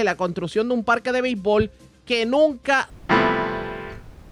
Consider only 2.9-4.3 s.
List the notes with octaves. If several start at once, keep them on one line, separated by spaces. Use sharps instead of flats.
C3 E3 F3 G3 A3 B3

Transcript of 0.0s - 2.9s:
la construcción de un parque de béisbol que nunca